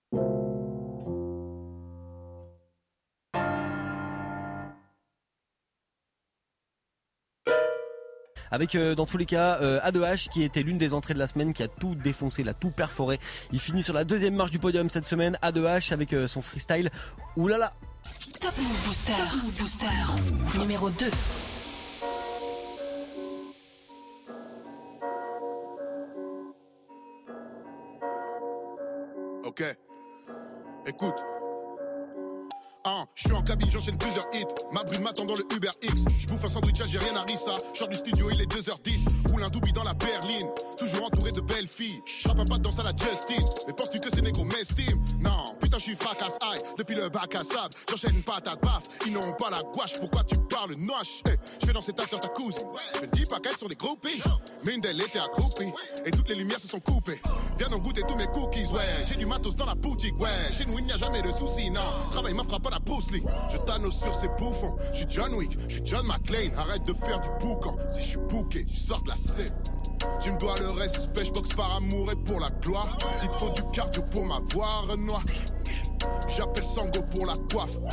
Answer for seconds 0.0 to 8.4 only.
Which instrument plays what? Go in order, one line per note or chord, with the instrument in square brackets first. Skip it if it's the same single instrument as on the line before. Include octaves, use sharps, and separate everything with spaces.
[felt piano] C#2 B2 A#4 C5 E5
F2
[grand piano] F#1 G2 F4 C#5 D#5 A5
[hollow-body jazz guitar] A#4 B4 D5 D#5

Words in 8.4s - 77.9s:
Avec euh, dans tous les cas euh, A2H qui était l'une des entrées de la semaine, qui a tout défoncé, l'a tout perforé. Il finit sur la deuxième marche du podium cette semaine. A2H avec euh, son freestyle. Oulala. Top Move Booster. Top Move Booster. Numéro 2. Ok. Écoute. Hein, je suis en cabine, j'enchaîne plusieurs hits. Ma brune m'attend dans le Uber X. Je bouffe un sandwich algérien à Rissa. Sors du studio, il est 2h10. Roule un doubi dans la berline. Toujours entouré de belles filles. Je un pas de danse à la Justin. Mais penses-tu que ces négros m'estiment Non, putain, je suis aïe. Depuis le bac à sable, j'enchaîne patate baf. Ils n'ont pas la gouache, pourquoi tu parles noche? Hey, Je vais danser ta soeur, ta cousine. Je dis pas qu'elles sont des groupies. Mais une d'elles était accroupie. Et toutes les lumières se sont coupées. Viens donc goûter tous mes cookies, ouais. J'ai du matos dans la boutique, ouais. Chez nous, il n'y a jamais de soucis, non. Travail ma frappe à Je t'annonce sur ces bouffons. Je suis John Wick, je suis John McClane. Arrête de faire du boucan. Si je suis bouqué, tu sors de la scène. Tu me dois le respect, je boxe par amour et pour la gloire. Il te faut du cardio pour m'avoir, Renoir. J'appelle Sango pour la coiffe.